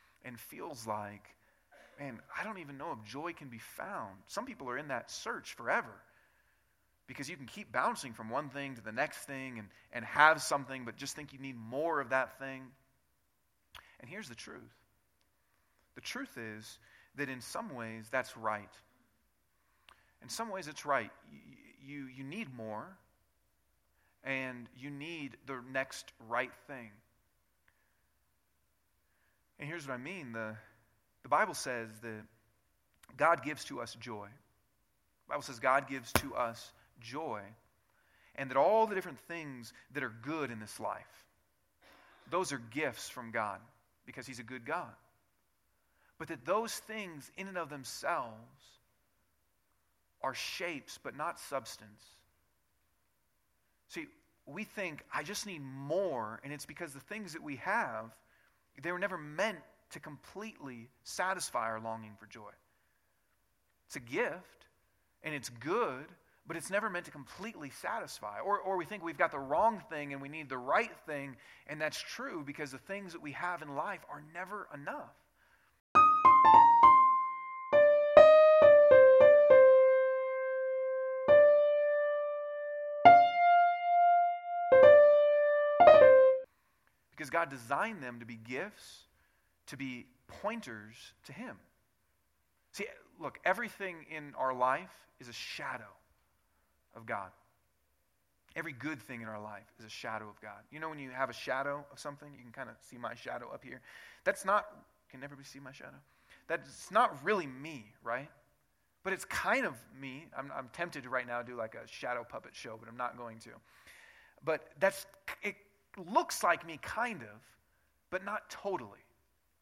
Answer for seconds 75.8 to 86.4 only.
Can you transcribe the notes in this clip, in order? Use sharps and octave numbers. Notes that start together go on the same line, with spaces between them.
D#6
C6
A5
A#5
C6
D5
D#5
D5
C5
D5
C5
D5
F5
C5
D5
F5
D#5
D5
C5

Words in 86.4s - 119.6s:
Because God designed them to be gifts, to be pointers to Him. See, look, everything in our life is a shadow of God. Every good thing in our life is a shadow of God. You know, when you have a shadow of something, you can kind of see my shadow up here. That's not, can everybody see my shadow? That's not really me, right? But it's kind of me. I'm, I'm tempted to right now do like a shadow puppet show, but I'm not going to. But that's, it looks like me kind of, but not totally.